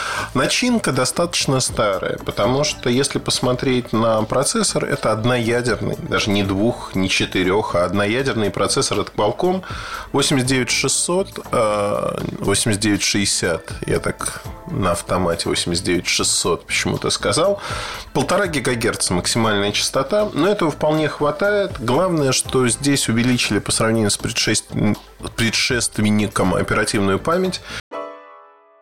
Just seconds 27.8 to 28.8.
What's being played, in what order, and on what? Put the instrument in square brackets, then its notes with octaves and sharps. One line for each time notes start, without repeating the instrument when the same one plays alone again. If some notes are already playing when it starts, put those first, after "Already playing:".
[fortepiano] D4 G#4 B4 D5 E5 C#6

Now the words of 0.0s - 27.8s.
Начинка достаточно старая, потому что если посмотреть на процессор, это одноядерный, даже не двух, не четырех, а одноядерный процессор от Qualcomm 89600, 8960, я так на автомате 89600 почему-то сказал. Полтора гигагерца максимальная частота, но этого вполне хватает. Главное, что здесь увеличили по сравнению с предшественником предшественником оперативную память.